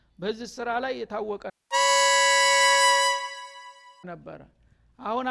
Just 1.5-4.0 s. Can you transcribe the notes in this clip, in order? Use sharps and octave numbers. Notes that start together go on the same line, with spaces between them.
C#5 B5